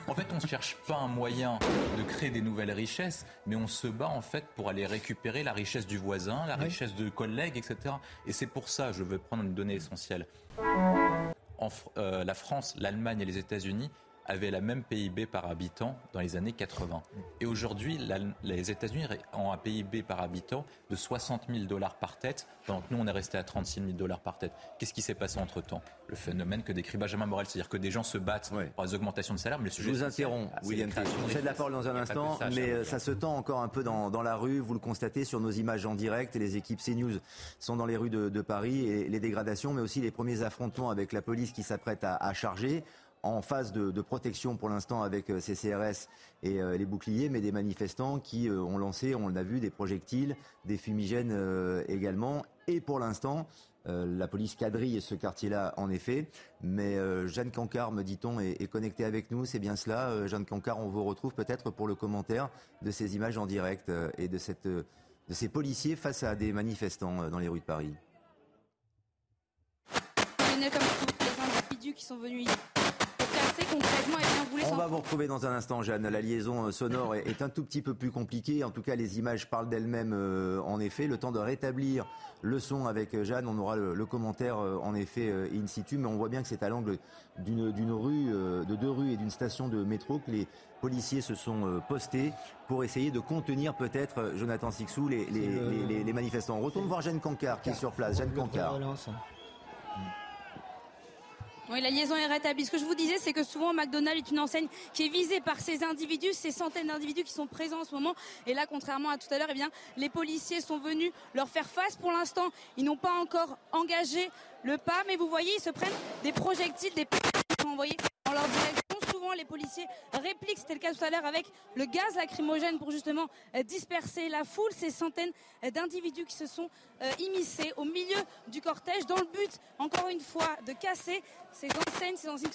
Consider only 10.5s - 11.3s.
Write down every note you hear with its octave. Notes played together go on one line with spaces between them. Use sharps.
A3 C#4 E4
F#3
A3 C#4 E4
E3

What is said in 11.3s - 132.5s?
En, euh, la France, l'Allemagne et les États-Unis avaient la même PIB par habitant dans les années 80. Et aujourd'hui, les États-Unis ont un PIB par habitant de 60 000 dollars par tête, pendant que nous, on est resté à 36 000 dollars par tête. Qu'est-ce qui s'est passé entre-temps? Le phénomène que décrit Benjamin Morel, c'est-à-dire que des gens se battent pour les augmentations de salaire, mais le sujet... Je vous interromps, William. Je vous de la parole dans un instant, mais euh, ça se tend encore un peu dans, dans, la rue. Vous le constatez sur nos images en direct. Les équipes CNews sont dans les rues de, de Paris et les dégradations, mais aussi les premiers affrontements avec la police qui s'apprête à, à charger en phase de, protection pour l'instant avec euh, ces CRS et euh, les boucliers, mais des manifestants qui euh, ont lancé, on l'a vu, des projectiles, des fumigènes également. Et pour l'instant, la police quadrille ce quartier-là, en effet. Mais Jeanne Cancard, me dit-on, est, connectée avec nous. C'est bien cela. Jeanne Cancard, on vous retrouve peut-être pour le commentaire de ces images en direct et de, ces policiers face à des manifestants dans les rues de Paris. qui sont venus eh On va vous retrouver dans un instant, Jeanne. La liaison euh, sonore est un tout petit peu plus compliquée. En tout cas, les images parlent d'elles-mêmes, euh, en effet. Le temps de rétablir le son avec euh, Jeanne, on aura le, commentaire, en effet, in situ. Mais on voit bien que c'est à l'angle d'une rue, de deux rues et d'une station de métro que les policiers se sont postés pour essayer de contenir peut-être, Jonathan Sixou, les, les, manifestants. On retourne voir Jeanne Cancard qui est sur place. Jeanne Cancard. Oui, la liaison est rétablie. Ce que je vous disais, c'est que souvent McDonald's est une enseigne qui est visée par ces individus, ces centaines d'individus qui sont présents en ce moment. Et là, contrairement à tout à l'heure, eh bien, les policiers sont venus leur faire face. Pour l'instant, ils n'ont pas encore engagé le pas, mais vous voyez, ils se prennent des projectiles, des sont envoyés en leur direction les policiers répliquent, c'était le cas tout à l'heure avec le gaz lacrymogène pour justement euh, disperser la foule, ces centaines euh, d'individus qui se sont euh, immiscés au milieu du cortège dans le but, encore une fois, de casser ces enseignes, ces enseignes que